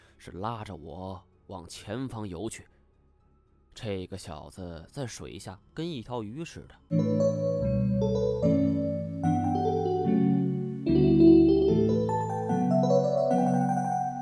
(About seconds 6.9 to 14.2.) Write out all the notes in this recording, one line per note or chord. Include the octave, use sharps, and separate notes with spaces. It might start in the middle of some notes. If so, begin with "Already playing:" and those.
Already playing: A2 E3 A3 D4 C#5
B4
C#5
C#2 B2 G3
A4
B4
G2 E3 A3 C#4 D5
G2 E3 B3 D4 F#5
G5
G4
A4
F#4
C#3 F#3 A3 C#4
D2 D3 G3 B3 D4 E4
F#4
E4
E4
F#4
G4
G4
A2 E3 A3 A4
B4
A5
A5
G5
C#3 F#3 B3 F#5
E5
B4
C#5
D5
E5
C#3 F#3 B3 F#5
G5
F#5
G5
F#5
G5
F#5
G5
F#5